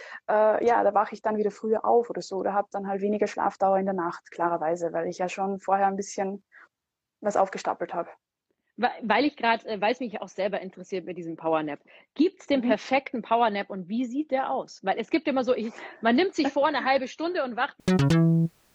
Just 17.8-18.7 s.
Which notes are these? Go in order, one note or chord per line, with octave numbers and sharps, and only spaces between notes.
F#3
C#3
E3